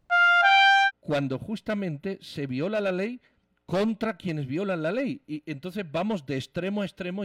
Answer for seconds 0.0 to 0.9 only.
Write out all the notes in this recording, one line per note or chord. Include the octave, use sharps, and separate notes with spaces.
F5
G5